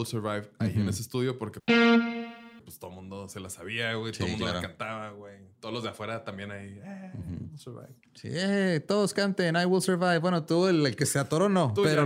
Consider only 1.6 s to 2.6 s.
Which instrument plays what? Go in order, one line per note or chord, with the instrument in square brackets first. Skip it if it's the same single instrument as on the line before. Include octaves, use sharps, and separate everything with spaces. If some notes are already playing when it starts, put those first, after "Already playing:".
[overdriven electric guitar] A#3